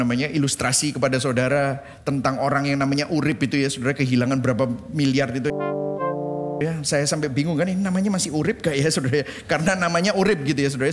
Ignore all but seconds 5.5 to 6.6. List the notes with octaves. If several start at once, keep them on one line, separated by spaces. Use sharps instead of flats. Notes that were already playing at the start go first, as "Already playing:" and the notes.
Already playing: D3 G3
F4
D3 F3 C5